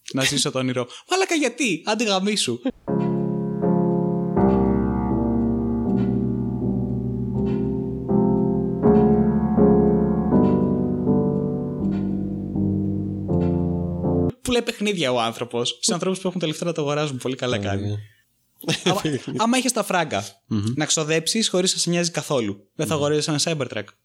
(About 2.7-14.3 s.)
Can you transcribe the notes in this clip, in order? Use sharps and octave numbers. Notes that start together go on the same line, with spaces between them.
C#3 F3 G#3
C#3 F3 G#3
C2 A#2 G3 A#3
C2 A#2 G3 A#3
C2 B2 G3
C2 B2 G3
C#2 C3 F3
C#2 C3 F3
D2 C#3 F3 G#3 C#4
D2 C#3 F3 G#3 C#4
G2 D3 F#3 B3 D#4
G2 D3 F#3 B3 D#4
G1 G2 D#3
G1 G2 D#3
F2 D3 F3
F2 D3 F3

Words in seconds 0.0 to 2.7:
Να ζήσω το όνειρο. Μαλάκα γιατί, άντε γαμίσου.